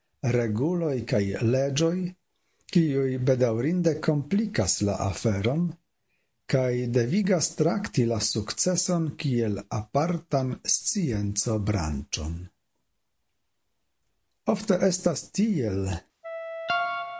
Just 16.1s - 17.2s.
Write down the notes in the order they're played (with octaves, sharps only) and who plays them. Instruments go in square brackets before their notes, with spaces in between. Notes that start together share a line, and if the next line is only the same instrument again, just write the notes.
[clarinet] E5
[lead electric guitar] F5 [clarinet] C#6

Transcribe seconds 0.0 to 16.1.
reguloi cae legioi, cioi bedaurinde complicas la aferon, cae devigas tracti la successon kiel apartan scienzo brancion. Ofte estas tiel,